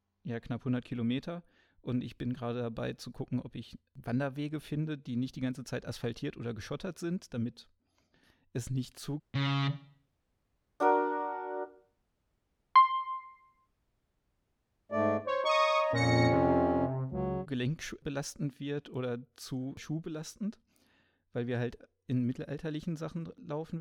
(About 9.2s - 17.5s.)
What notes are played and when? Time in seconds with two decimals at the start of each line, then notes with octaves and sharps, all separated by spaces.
9.35 C#3
10.80 D4 F#4 A#4
12.76 C6
14.92 G#2 A3 D5
15.27 C5 C#5
15.45 C#5 D#5 A#5 C#6 D#6
15.93 F2 A#2 C#4 A#6 C#7
16.31 C3
17.12 C#2 F#3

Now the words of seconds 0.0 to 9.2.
Ja, knapp 100 Kilometer. Und ich bin gerade dabei zu gucken, ob ich Wanderwege finde, die nicht die ganze Zeit asphaltiert oder geschottert sind, damit es nicht zu